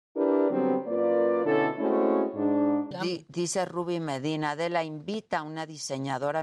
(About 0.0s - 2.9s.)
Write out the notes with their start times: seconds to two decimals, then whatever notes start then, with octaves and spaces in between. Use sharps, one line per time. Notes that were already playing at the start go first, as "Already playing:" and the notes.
0.17 D4 E4 G4 A#4 B4 D5
0.51 D3 F#3 G3 B3 C4
0.87 F#2 A#3 F4 B4 D5
1.46 B2 D3 C#4 E4 A4
1.79 G#3 A3 C4 C#4 E4 F#4
2.35 G#2 D4